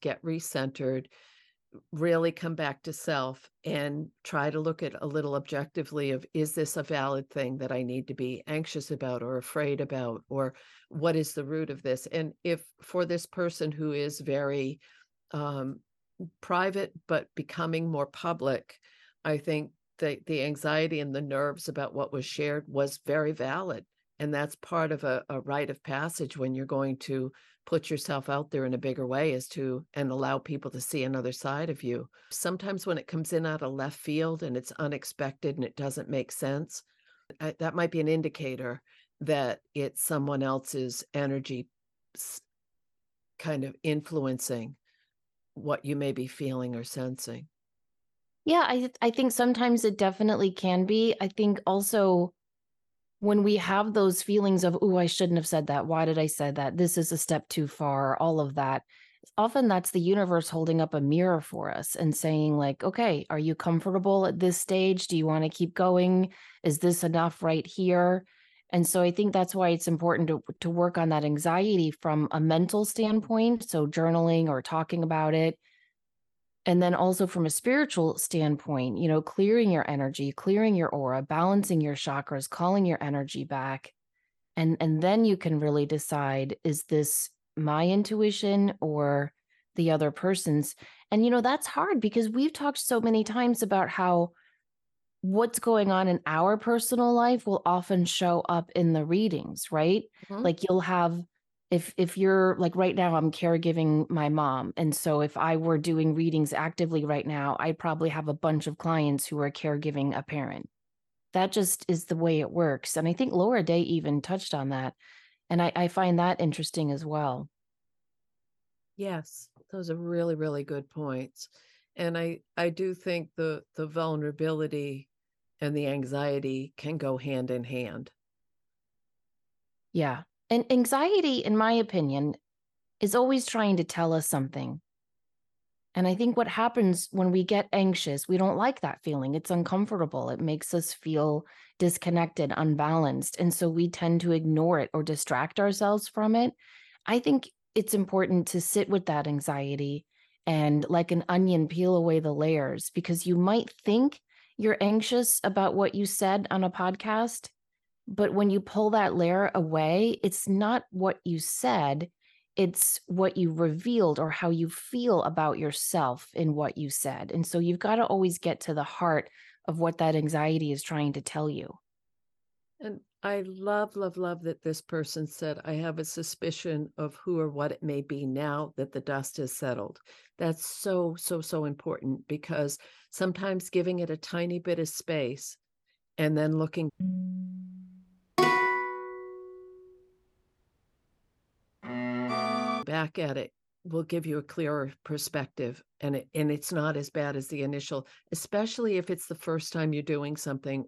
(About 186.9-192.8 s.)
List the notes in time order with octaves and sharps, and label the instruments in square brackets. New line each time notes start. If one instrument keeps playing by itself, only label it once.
[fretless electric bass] F#3
[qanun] F#4 B4
[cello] B2
[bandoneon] A3 B3 [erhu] D6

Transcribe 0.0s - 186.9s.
get recentered, really come back to self and try to look at a little objectively of is this a valid thing that I need to be anxious about or afraid about or what is the root of this? And if for this person who is very um, private but becoming more public I think the the anxiety and the nerves about what was shared was very valid and that's part of a, a rite of passage when you're going to put yourself out there in a bigger way is to and allow people to see another side of you. Sometimes when it comes in out of left field and it's unexpected and it doesn't make sense I, that might be an indicator that it's someone else's energy kind of influencing what you may be feeling or sensing. Yeah i i think sometimes it definitely can be. I think also when we have those feelings of, oh, I shouldn't have said that. Why did I say that? This is a step too far, all of that. Often that's the universe holding up a mirror for us and saying, like, okay, are you comfortable at this stage? Do you want to keep going? Is this enough right here? And so I think that's why it's important to, to work on that anxiety from a mental standpoint. So journaling or talking about it, and then also from a spiritual standpoint, you know, clearing your energy, clearing your aura, balancing your chakras, calling your energy back. And and then you can really decide is this my intuition or the other person's? And you know, that's hard because we've talked so many times about how what's going on in our personal life will often show up in the readings, right? Mm-hmm. Like you'll have if if you're like right now i'm caregiving my mom and so if i were doing readings actively right now I'd probably have a bunch of clients who are caregiving a parent. That just is the way it works and i think laura day even touched on that and i, I find that interesting as well. Yes those are really really good points and i i do think the the vulnerability and the anxiety can go hand in hand. Yeah and anxiety, in my opinion, is always trying to tell us something. And I think what happens when we get anxious, we don't like that feeling. It's uncomfortable. It makes us feel disconnected, unbalanced. And so we tend to ignore it or distract ourselves from it. I think it's important to sit with that anxiety and, like an onion, peel away the layers because you might think you're anxious about what you said on a podcast. But when you pull that layer away, it's not what you said, it's what you revealed or how you feel about yourself in what you said. And so you've got to always get to the heart of what that anxiety is trying to tell you. And I love, love, love that this person said, I have a suspicion of who or what it may be now that the dust has settled. That's so, so, so important because sometimes giving it a tiny bit of space and then looking